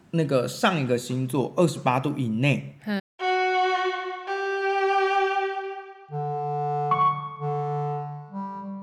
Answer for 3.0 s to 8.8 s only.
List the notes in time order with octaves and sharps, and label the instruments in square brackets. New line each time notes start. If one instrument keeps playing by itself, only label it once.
[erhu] F#4
G4
[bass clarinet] D3
[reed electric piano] C#6
[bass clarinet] D3
G3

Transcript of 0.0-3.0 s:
那个上一个星座二十八度以内，